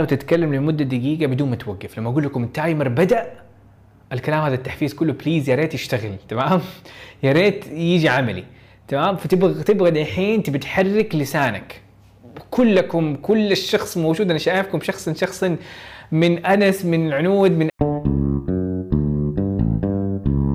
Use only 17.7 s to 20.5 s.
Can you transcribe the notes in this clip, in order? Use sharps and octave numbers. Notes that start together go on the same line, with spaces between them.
D3
C#2
F#2
D2
G2
A1
G2
C#2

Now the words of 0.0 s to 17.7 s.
وتتكلم لمدة دقيقة بدون ما توقف. لما أقول لكم ال timer بدأ الكلام هذا التحفيز كله please يا ريت يشتغل تمام؟ يا ريت يجي عملي تمام؟ فتبغى تبغى دحين تبي تحرك لسانك. كلكم كل الشخص موجود. أنا شايفكم شخصا شخصا من أنس من عنود من